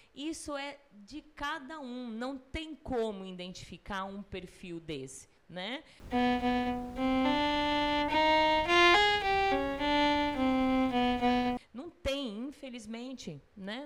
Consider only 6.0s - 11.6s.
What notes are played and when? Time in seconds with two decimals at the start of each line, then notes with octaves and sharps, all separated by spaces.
6.12 B3
6.42 B3
6.97 C4
7.25 D4
8.10 D#4
8.67 F4
8.95 G#4
9.24 G4
9.52 C#4
9.80 D4
10.36 C4
10.92 B3
11.21 B3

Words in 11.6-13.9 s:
Não tem, infelizmente, né?